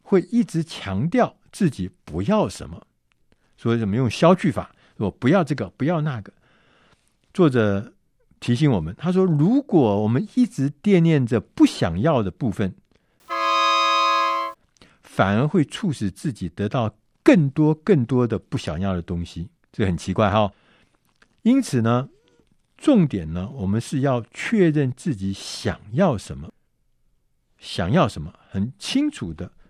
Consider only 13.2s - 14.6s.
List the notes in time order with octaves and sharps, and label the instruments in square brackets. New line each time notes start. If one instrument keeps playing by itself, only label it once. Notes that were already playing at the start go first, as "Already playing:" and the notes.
[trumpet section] E4 C#5 C6 [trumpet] D#6